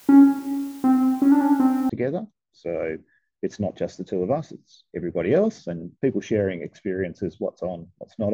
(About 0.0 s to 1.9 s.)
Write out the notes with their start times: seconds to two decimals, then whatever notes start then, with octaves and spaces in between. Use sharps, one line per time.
0.09 C#4
0.84 C4
1.22 C#4
1.32 D4
1.41 C#4
1.60 C4